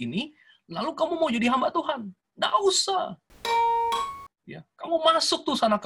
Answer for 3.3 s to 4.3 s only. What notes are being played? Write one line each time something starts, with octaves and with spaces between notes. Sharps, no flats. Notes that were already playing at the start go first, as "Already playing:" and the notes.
A#4
C#6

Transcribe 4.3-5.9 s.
Ya. Kamu masuk tuh sana ke